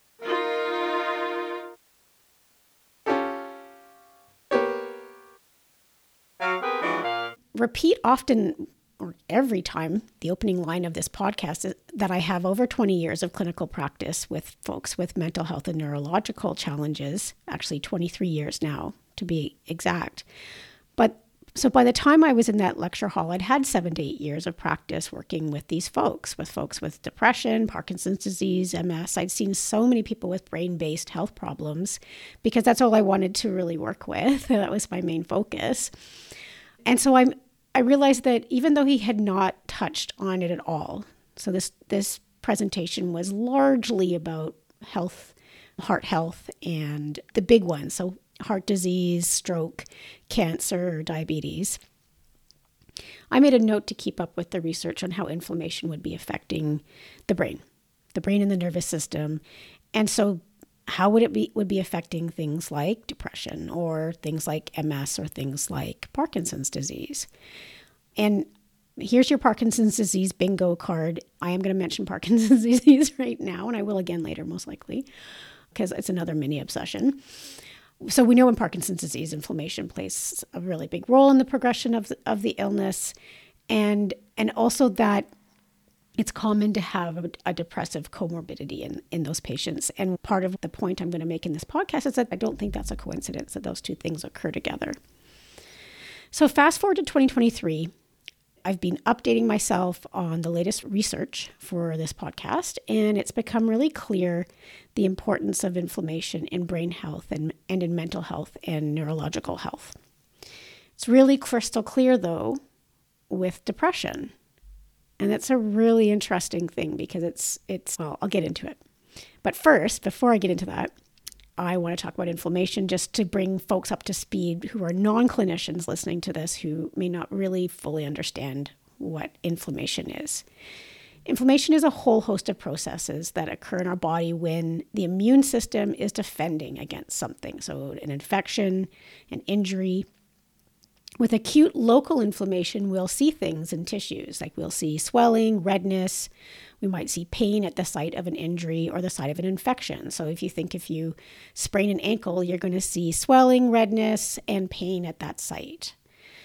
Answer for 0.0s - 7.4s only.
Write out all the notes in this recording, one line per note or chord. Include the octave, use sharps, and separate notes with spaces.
D#4 F4 A#4
C#4 F4 G4 A4
A#3 B3 G4 C#5
F#3 F5
B3 C4 G4 G#4 A#4 B4
F2 E3 F#3 G#3 D4
A#2 A#3 F5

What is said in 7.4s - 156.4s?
repeat often or every time the opening line of this podcast is that I have over 20 years of clinical practice with folks with mental health and neurological challenges, actually 23 years now to be exact. But so by the time I was in that lecture hall, I'd had seven to eight years of practice working with these folks, with folks with depression, Parkinson's disease, MS. I'd seen so many people with brain based health problems because that's all I wanted to really work with. that was my main focus. And so I'm I realized that even though he had not touched on it at all, so this this presentation was largely about health, heart health, and the big ones, so heart disease, stroke, cancer, diabetes. I made a note to keep up with the research on how inflammation would be affecting the brain, the brain and the nervous system. And so how would it be would be affecting things like depression or things like MS or things like Parkinson's disease. And here's your Parkinson's disease bingo card. I am going to mention Parkinson's disease right now, and I will again later, most likely, because it's another mini obsession. So we know in Parkinson's disease, inflammation plays a really big role in the progression of the, of the illness, and and also that it's common to have a, depressive comorbidity in, in those patients. And part of the point I'm going to make in this podcast is that I don't think that's a coincidence that those two things occur together. So, fast forward to 2023. I've been updating myself on the latest research for this podcast, and it's become really clear the importance of inflammation in brain health and, and in mental health and neurological health. It's really crystal clear, though, with depression. And that's a really interesting thing because it's it's well, I'll get into it. But first, before I get into that, I want to talk about inflammation just to bring folks up to speed who are non-clinicians listening to this who may not really fully understand what inflammation is. Inflammation is a whole host of processes that occur in our body when the immune system is defending against something. So, an infection, an injury, with acute local inflammation, we'll see things in tissues, like we'll see swelling, redness. We might see pain at the site of an injury or the site of an infection. So, if you think if you sprain an ankle, you're going to see swelling, redness, and pain at that site.